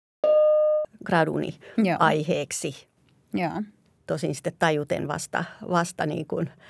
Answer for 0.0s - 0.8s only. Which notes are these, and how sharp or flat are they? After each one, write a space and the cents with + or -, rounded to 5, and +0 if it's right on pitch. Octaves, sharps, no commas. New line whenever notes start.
D#5 -35